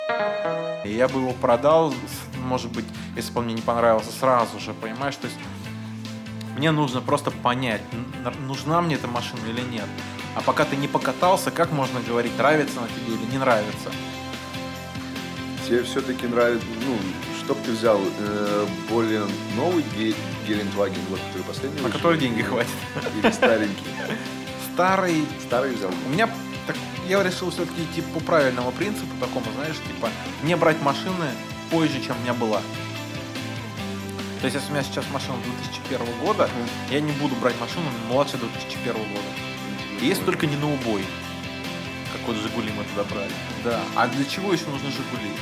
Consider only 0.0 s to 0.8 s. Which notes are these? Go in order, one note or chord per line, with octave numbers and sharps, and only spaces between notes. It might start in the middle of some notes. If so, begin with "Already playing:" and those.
Already playing: D#5
A#3
G#3
E3